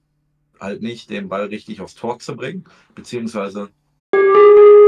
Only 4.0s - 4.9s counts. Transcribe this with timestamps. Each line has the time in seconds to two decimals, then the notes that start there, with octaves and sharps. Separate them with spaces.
4.13 G4
4.35 G#4
4.57 G#4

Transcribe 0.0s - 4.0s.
halt nicht, den Ball richtig aufs Tor zu bringen, beziehungsweise